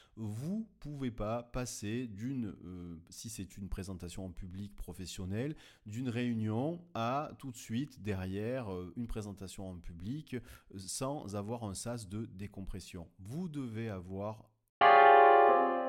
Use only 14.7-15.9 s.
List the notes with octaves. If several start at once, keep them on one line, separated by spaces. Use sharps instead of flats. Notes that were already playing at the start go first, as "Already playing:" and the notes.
F4 G4 G#4 C#5 D5
C4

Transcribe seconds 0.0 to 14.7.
Vous pouvez pas passer d'une, euh, si c'est une présentation en public professionnelle, d'une réunion à tout de suite derrière euh, une présentation en public euh, sans avoir un sas de décompression. Vous devez avoir